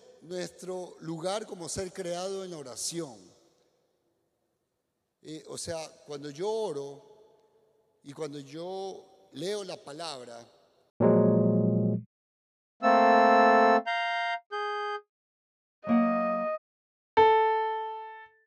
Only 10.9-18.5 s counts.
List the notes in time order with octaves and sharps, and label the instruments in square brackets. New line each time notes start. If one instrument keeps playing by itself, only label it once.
[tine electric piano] A#2 F3 F#3 G#3
[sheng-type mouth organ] A3 A#3 C4 A4 E6
F5 A#5 G6
G#4 G6
[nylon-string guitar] F#3 A#3 F#5 [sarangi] D#5
[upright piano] A4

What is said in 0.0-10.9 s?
nuestro lugar como ser creado en oración. o sea, cuando yo oro y cuando yo leo la palabra,